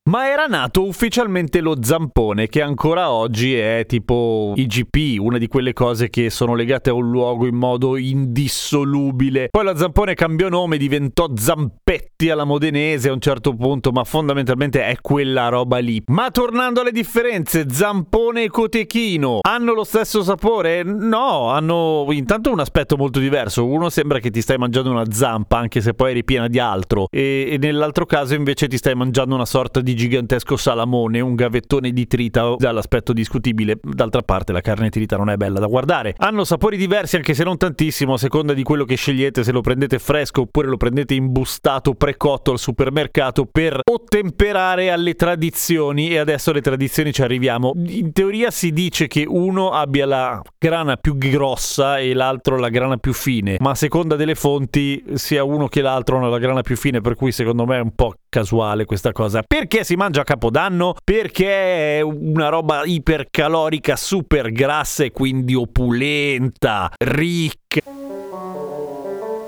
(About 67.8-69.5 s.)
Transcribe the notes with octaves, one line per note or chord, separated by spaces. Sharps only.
C#4
G3
F#3
D3
C#3
D3
C#3
G3
A3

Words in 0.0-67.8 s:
Ma era nato ufficialmente lo zampone che ancora oggi è tipo IGP, una di quelle cose che sono legate a un luogo in modo indissolubile. Poi la zampone cambiò nome, diventò Zampetti alla modenese a un certo punto, ma fondamentalmente è quella roba lì. Ma tornando alle differenze, zampone e cotechino hanno lo stesso sapore? No, hanno intanto un aspetto molto diverso. Uno sembra che ti stai mangiando una zampa, anche se poi è ripiena di altro, e, e nell'altro caso invece ti stai mangiando una sorta di gigantesco salamone, un gavettone di trita dalla l'aspetto discutibile, d'altra parte la carne trita non è bella da guardare. Hanno sapori diversi anche se non tantissimo a seconda di quello che scegliete, se lo prendete fresco oppure lo prendete imbustato, precotto al supermercato per ottemperare alle tradizioni e adesso alle tradizioni ci arriviamo. In teoria si dice che uno abbia la grana più grossa e l'altro la grana più fine, ma a seconda delle fonti sia uno che l'altro hanno la grana più fine, per cui secondo me è un po' casuale questa cosa. Perché si mangia a Capodanno? Perché è una roba ipercalorica, super grassa e quindi opulenta, ricca